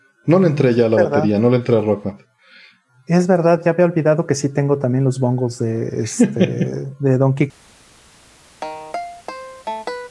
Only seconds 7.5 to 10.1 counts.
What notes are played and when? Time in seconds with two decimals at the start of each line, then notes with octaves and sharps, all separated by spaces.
8.62 D#3
8.94 F5
9.28 C5
9.67 A3
9.87 B4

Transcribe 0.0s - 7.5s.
No le entré ya a la batería, no le entré a Rock Band. Es verdad, ya había olvidado que sí tengo también los bongos de, este, de Donkey